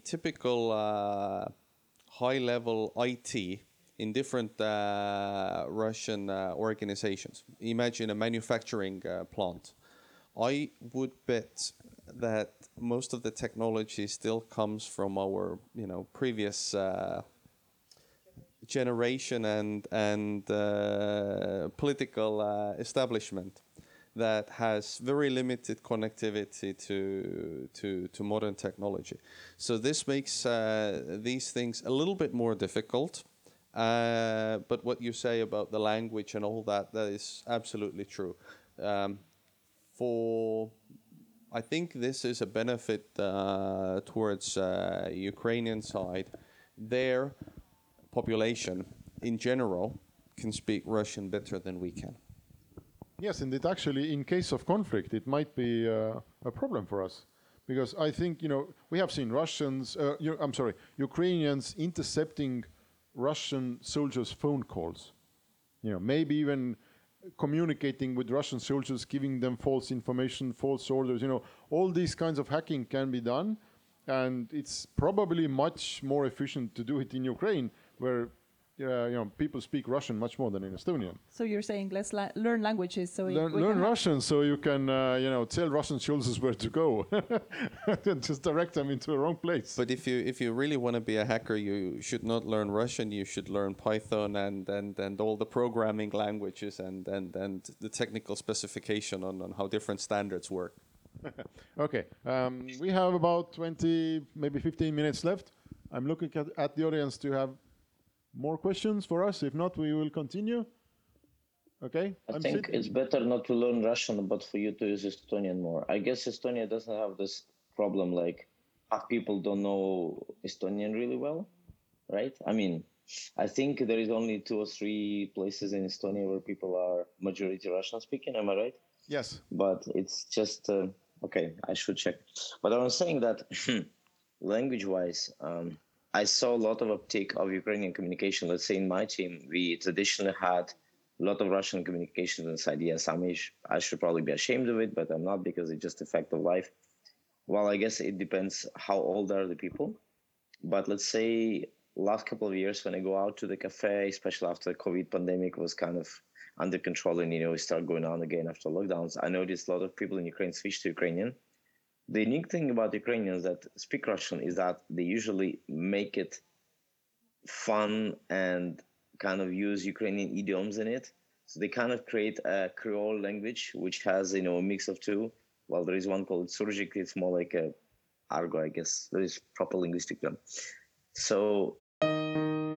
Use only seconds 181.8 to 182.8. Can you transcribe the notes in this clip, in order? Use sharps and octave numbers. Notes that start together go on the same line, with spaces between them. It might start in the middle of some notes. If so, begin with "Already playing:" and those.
D#3 D#5
D#3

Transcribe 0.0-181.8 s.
typical uh, high level IT, in different uh, Russian uh, organizations. Imagine a manufacturing uh, plant. I would bet that most of the technology still comes from our, you know, previous uh, generation and and uh, political uh, establishment that has very limited connectivity to to to modern technology. So this makes these things a little bit more difficult uh, but what you say about the language and all that, that is absolutely true. Um, for I think this is a benefit uh, towards uh, Ukrainian side. Their population, in general, can speak Russian better than we can. Yes, and it actually, in case of conflict, it might be uh, a problem for us because I think you know we have seen Russians. Uh, I'm sorry, Ukrainians intercepting Russian soldiers' phone calls. You know, maybe even communicating with Russian soldiers, giving them false information, false orders. You know, all these kinds of hacking can be done, and it's probably much more efficient to do it in Ukraine, where uh, you know, people speak Russian much more than in Estonian. So you're saying let's la learn languages so learn, learn Russian so you can uh, you know tell Russian soldiers where to go, and just direct them into the wrong place. But if you if you really want to be a hacker, you should not learn Russian. You should learn Python and and, and all the programming languages and, and and the technical specification on, on how different standards work. okay, um, we have about 20, maybe 15 minutes left. I'm looking at, at the audience to have more questions for us? If not, we will continue. Okay. I I'm think it's better not to learn Russian, but for you to use Estonian more. I guess Estonia doesn't have this problem like half people don't know Estonian really well, right? I mean, I think there is only two or three places in Estonia where people are majority Russian speaking. Am I right? Yes. But it's just uh, okay. I should check. But I was saying that language wise. Um, I saw a lot of uptake of Ukrainian communication. Let's say in my team, we traditionally had a lot of Russian communications inside. Yes, I should probably be ashamed of it, but I'm not because it's just a fact of life. Well, I guess it depends how old are the people. But let's say last couple of years when I go out to the cafe, especially after the COVID pandemic was kind of under control and you know we start going on again after lockdowns, I noticed a lot of people in Ukraine switch to Ukrainian. The unique thing about Ukrainians that speak Russian is that they usually make it fun and kind of use Ukrainian idioms in it. So they kind of create a Creole language which has you know a mix of two. Well, there is one called Surzhyk. It's more like a argo, I guess. There is proper linguistic term. So